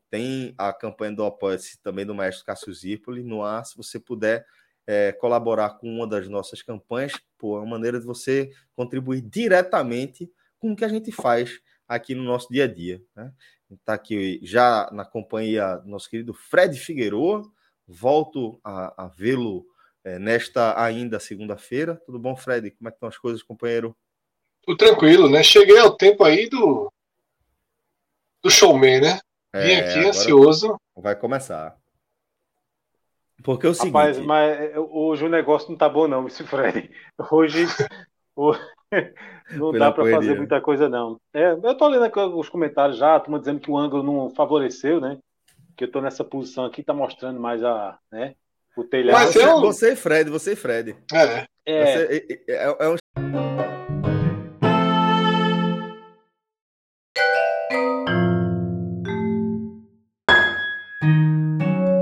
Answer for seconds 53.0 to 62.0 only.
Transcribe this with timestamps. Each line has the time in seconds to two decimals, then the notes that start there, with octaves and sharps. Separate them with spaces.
53.16 C#3 F4
53.33 A#3 C4 D4
53.58 F#4 D#5
53.89 G2 D3
54.04 G#2 D3 G#3 B3 D#4
54.20 G#2 D#3 F3
54.63 F3 A3 C4 A4
57.16 B4 C5 D5 G5 F#6 G6
57.33 D5 E5 F5
57.70 C4 B4 C5 D5 A#5 D#6
58.06 F#2 A2 E3 F3 E4 F4
59.05 A3 G4
60.29 G#6
61.01 D#3 D#4
61.60 F#3 C#4 E7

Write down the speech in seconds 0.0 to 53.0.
tem a campanha do apoio também do Maestro Cássio Zirpoli no ar. Se você puder é, colaborar com uma das nossas campanhas, pô, é uma maneira de você contribuir diretamente com o que a gente faz aqui no nosso dia a dia. Né? Está aqui já na companhia do nosso querido Fred Figueroa. Volto a, a vê-lo é, nesta ainda segunda-feira. Tudo bom, Fred? Como é que estão as coisas, companheiro? Tudo tranquilo, né? Cheguei ao tempo aí do, do showman, né? Vim é, aqui ansioso. Vai começar. Porque é o seguinte. Rapaz, mas é, hoje o negócio não tá bom, não, esse Fred. Hoje. Não dá para fazer muita coisa, não. É, eu tô lendo aqui os comentários já, a turma dizendo que o ângulo não favoreceu, né? Que eu tô nessa posição aqui, tá mostrando mais a, né? O telhado. Mas eu... Você e Fred, você e Fred. É. É. é, é